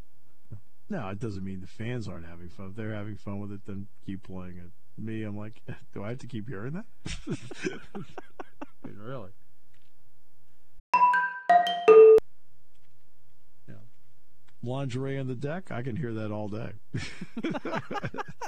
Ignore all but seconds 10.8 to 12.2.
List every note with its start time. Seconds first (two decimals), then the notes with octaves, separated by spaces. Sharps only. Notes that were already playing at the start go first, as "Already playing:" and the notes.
10.94 B5
11.14 G6
11.50 F5
11.67 G7
11.88 A4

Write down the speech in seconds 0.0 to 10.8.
no, it doesn't mean the fans aren't having fun. If they're having fun with it, then keep playing it. Me, I'm like, do I have to keep hearing that? Really?